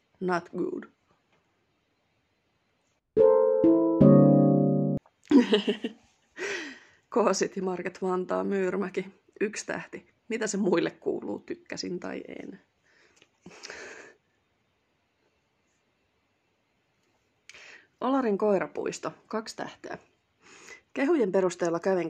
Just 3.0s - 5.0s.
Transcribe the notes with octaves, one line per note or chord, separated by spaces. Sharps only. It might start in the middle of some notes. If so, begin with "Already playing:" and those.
A4 A#4 C5
E4
D3 G3 A#3 C4 C#5 D#5